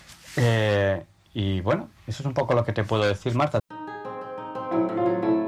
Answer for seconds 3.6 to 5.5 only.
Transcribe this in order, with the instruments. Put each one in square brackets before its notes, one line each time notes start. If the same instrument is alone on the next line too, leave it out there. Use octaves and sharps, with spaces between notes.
[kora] D#4
G#4
C4
C4
D#4
C4
[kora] F#3 [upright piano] E4
[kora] A2
[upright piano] F4
[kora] F#3
[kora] A3 [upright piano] E4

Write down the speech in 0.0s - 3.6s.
Eh, y bueno, eso es un poco lo que te puedo decir, Marta.